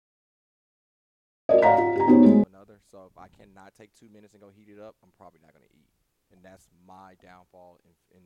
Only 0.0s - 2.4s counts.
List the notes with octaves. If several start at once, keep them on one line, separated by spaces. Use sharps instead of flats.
F#4 A#4 D5 D#5
D5 F5 F#5 A#5 B6
F4
G4 A#5
B3 D#4 F#4 G4 C5 C#5
G#3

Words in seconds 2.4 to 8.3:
another. So if I cannot take two minutes and go heat it up, I'm probably not going to eat. And that's my downfall in, in